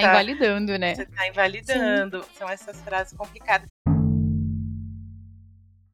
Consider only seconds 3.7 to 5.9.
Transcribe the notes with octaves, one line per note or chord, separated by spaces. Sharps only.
F#1 D#3 A3 C#4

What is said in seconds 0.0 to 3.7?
Tá invalidando, né? Você tá invalidando. São essas frases complicadas.